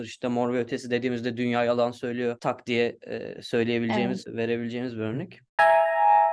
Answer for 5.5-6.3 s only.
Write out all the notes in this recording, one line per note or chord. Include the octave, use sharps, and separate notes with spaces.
E5 G#5 A#5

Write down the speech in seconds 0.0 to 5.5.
İşte Mor ve Ötesi dediğimizde dünya yalan söylüyor tak diye e, söyleyebileceğimiz, verebileceğimiz bir örnek.